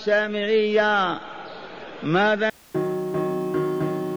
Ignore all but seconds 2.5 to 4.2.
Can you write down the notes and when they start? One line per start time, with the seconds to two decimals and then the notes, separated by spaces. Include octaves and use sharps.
2.74 D#3 F#3
3.14 D#3 F#3
3.54 D#3 F#3
3.80 D#3 F#3